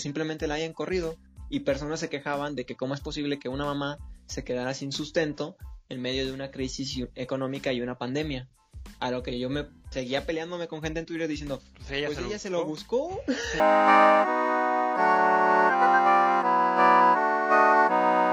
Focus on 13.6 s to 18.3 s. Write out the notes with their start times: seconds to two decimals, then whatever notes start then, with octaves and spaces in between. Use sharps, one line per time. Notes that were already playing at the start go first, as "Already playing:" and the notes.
Already playing: G#3 C4 D#4
13.87 D5
14.23 B3 D#4 F#4
14.96 F#3 A3 D4 F#4 C#5
15.69 G3 C4 F4 C5
15.81 B4
15.93 C5
16.05 D5
16.42 F#3 B3 E4
16.78 D5
17.14 A3 D4 F#4
17.51 D#5
17.88 F#3 B3 D#4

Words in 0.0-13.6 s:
simplemente la hayan corrido y personas se quejaban de que cómo es posible que una mamá se quedara sin sustento en medio de una crisis económica y una pandemia. A lo que yo me seguía peleándome con gente en Twitter diciendo, Pues ella, pues se, ella lo se lo buscó.